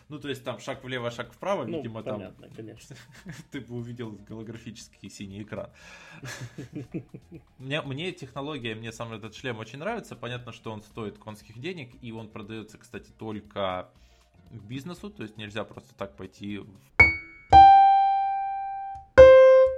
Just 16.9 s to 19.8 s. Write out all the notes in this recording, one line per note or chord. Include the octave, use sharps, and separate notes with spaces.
C#7
G5
C5